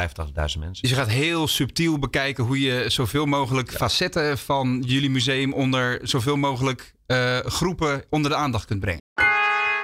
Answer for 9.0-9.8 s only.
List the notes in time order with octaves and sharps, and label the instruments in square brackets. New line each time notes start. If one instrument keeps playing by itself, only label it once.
[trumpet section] A3 G#4 [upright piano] F#6 C7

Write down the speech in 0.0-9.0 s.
mensen. Dus je gaat heel subtiel bekijken hoe je zoveel mogelijk facetten van jullie museum onder zoveel mogelijk eh, groepen onder de aandacht kunt brengen.